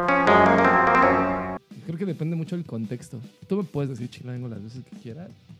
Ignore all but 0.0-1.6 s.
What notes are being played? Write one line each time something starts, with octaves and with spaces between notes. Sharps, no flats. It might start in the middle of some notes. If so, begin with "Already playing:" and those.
Already playing: F3
C#4
F#2 G#3
A#3
A#3
F3 C4
A#3
C4
F#2 C#4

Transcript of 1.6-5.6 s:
Creo que depende mucho del contexto. Tú me puedes decir chilango las veces que quieras